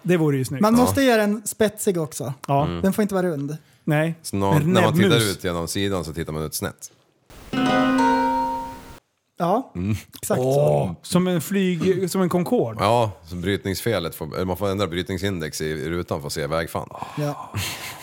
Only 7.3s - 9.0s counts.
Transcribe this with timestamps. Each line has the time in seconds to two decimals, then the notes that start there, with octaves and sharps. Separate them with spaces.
7.53 B3 C4
7.66 C4 B4 D#5
7.98 A#4